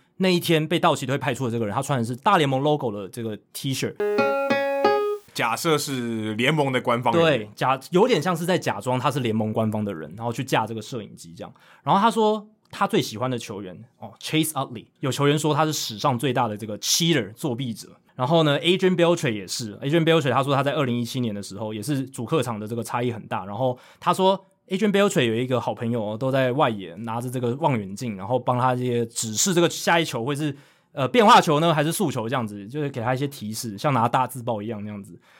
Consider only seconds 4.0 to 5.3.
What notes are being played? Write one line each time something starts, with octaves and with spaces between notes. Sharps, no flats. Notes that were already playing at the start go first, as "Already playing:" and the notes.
Already playing: G#3
C#4
C#4
G#4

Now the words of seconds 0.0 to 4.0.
那一天被道奇队派出的这个人，他穿的是大联盟 logo 的这个 T 恤。